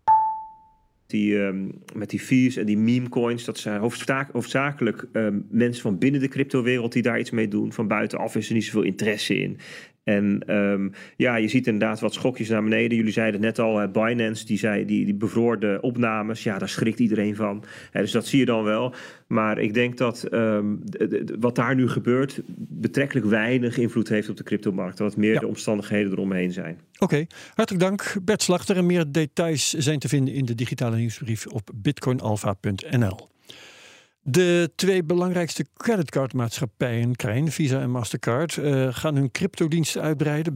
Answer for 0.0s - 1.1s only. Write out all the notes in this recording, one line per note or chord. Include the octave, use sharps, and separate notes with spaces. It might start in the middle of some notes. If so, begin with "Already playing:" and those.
A5